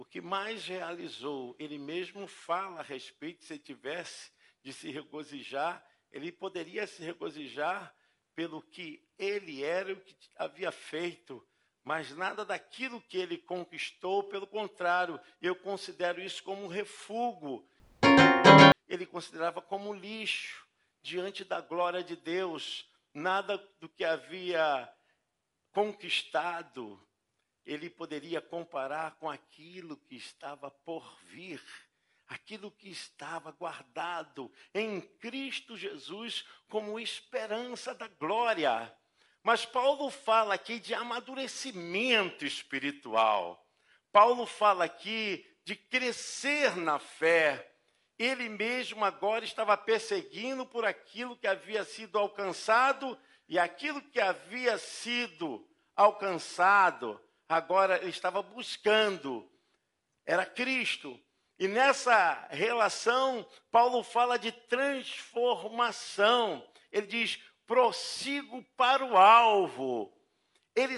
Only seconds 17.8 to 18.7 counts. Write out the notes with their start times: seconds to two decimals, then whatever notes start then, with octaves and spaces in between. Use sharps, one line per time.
18.03 C#4 F4 A#4
18.17 C4 F4 F#4
18.44 D#3 G3 C4 C#4 G#4 D#5
18.58 F4 C#5 D#5 F5 G5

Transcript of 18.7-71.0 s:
ele considerava como lixo diante da glória de Deus, nada do que havia conquistado ele poderia comparar com aquilo que estava por vir, aquilo que estava guardado em Cristo Jesus como esperança da glória. Mas Paulo fala aqui de amadurecimento espiritual. Paulo fala aqui de crescer na fé. Ele mesmo agora estava perseguindo por aquilo que havia sido alcançado e aquilo que havia sido alcançado, agora ele estava buscando. Era Cristo. E nessa relação, Paulo fala de transformação. Ele diz: prossigo para o alvo. Ele